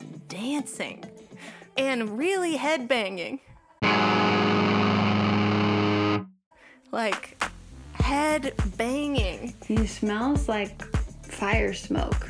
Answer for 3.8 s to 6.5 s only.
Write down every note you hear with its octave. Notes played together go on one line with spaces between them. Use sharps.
G#2 F#3